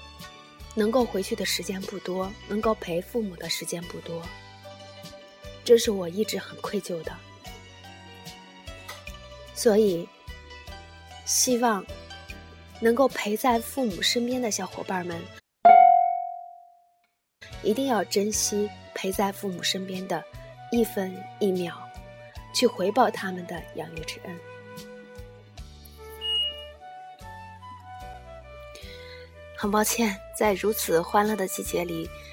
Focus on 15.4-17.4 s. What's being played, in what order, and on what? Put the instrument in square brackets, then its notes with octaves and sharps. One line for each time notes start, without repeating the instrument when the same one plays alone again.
[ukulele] F5 F#5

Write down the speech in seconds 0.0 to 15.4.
能够回去的时间不多，能够陪父母的时间不多，这是我一直很愧疚的。所以，希望能够陪在父母身边的小伙伴们，